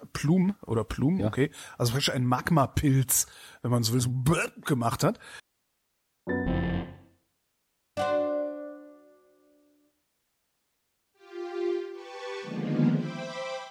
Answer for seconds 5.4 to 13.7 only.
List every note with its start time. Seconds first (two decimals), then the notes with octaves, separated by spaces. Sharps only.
6.27 F#2 B3 A6
6.46 F#1 F2 C4 E4
7.97 D4 F#4 C5
11.13 F4 G4
11.92 G4 B4 A5 C#6
12.41 D3 D#3 F3 G#3 A#3 B3
12.90 C5 E5 G5 B5 D6